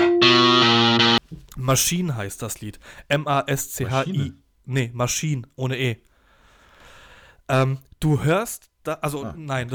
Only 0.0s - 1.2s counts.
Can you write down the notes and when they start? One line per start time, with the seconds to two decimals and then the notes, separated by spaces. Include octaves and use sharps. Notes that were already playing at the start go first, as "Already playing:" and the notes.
Already playing: F4
0.22 B2
0.62 A#2
0.99 A#2